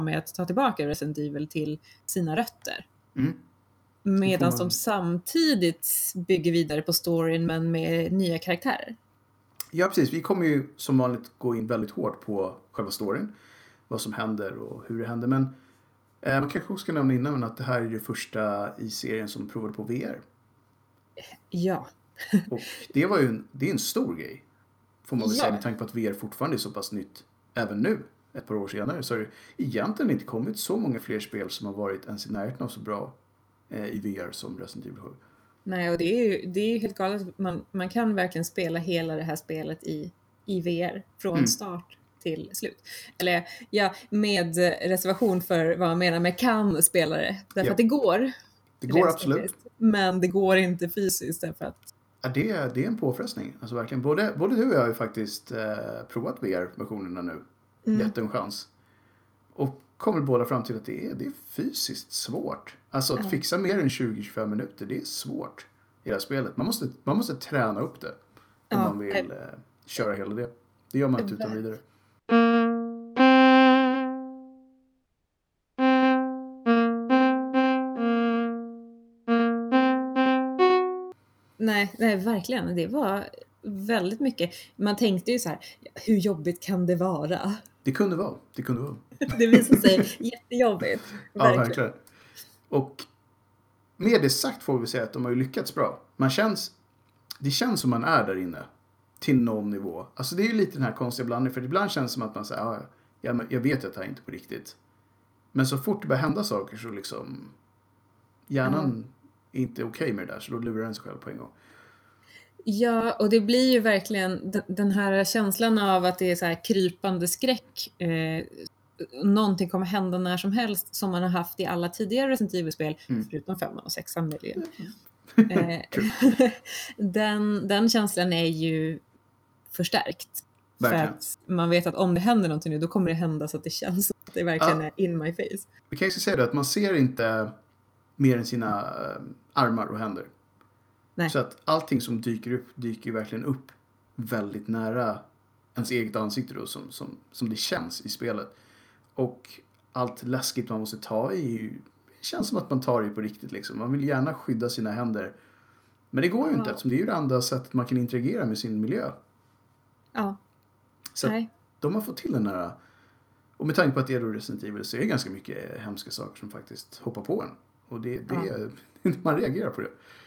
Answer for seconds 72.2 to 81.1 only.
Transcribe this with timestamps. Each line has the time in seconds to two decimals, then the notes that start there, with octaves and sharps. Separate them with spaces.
72.30 A#3
73.18 C4
75.80 C4
76.66 A#3
77.11 C4
77.55 C4
77.98 A#3
79.29 A#3
79.72 C4
80.16 C4
80.59 F#4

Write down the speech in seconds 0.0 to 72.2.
med att ta tillbaka Resident Evil till sina rötter. Mm. Medan de samtidigt bygger vidare på storyn men med nya karaktärer. Ja, precis. Vi kommer ju som vanligt gå in väldigt hårt på själva storyn. Vad som händer och hur det händer. Men eh, man kanske också ska nämna innan att det här är det första i serien som provade på VR. Ja, Och det var ju en, det är en stor grej. Får man väl Ja. säga med tanke på att VR fortfarande är så pass nytt även nu. Ett par år senare så har det egentligen inte kommit så många fler spel som har varit ens i närheten av så bra i VR som Resident Evil 7. nej och det är ju det är helt galet. Man, man kan verkligen spela hela det här spelet i, i VR från Mm. start till slut. Eller ja, med reservation för vad man menar med kan spela det. Därför Ja. att det går. Det går absolut. Men det går inte fysiskt därför att Ja, det, är- det är en påfrestning. Alltså verkligen. Både, både du och jag har ju faktiskt eh, provat VR-versionerna nu. Mm. Gett en chans. Och kommer båda fram till att det är, det är fysiskt svårt. Alltså att Ja. fixa mer än 20-25 minuter, det är svårt i det här spelet. Man måste, man måste träna upp det. Om Ja, man vill eh, köra hela det. Det gör man inte utan vidare.